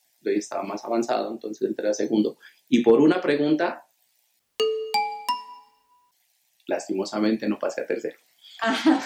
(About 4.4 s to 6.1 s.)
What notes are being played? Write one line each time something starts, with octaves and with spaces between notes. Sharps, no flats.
A4
G#5
B5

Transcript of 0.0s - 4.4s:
yo estaba más avanzado, entonces entré a segundo. Y por una pregunta,